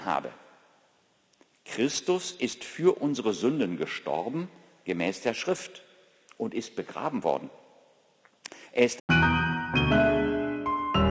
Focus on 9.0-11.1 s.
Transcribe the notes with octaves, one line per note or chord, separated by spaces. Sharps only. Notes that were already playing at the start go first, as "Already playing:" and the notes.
E2 B2 F#6 D7 D#7 F#7
A#5 D#6 G6
D2 B2 D#7 G7
G#3 D4 E5 F#6
C6
D#1 G3 C#4 E6 F7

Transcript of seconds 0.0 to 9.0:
habe. Christus ist für unsere Sünden gestorben, gemäß der Schrift, und ist begraben worden. Er ist